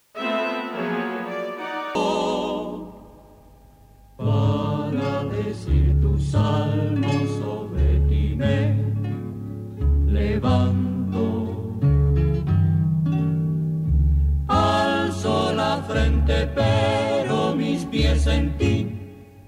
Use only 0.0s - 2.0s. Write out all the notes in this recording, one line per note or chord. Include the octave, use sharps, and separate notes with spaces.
A3 B3 C4 F4 E5
F3 F#3 A#3 B3 G#4 C#5
D5
D#4 D5 F#5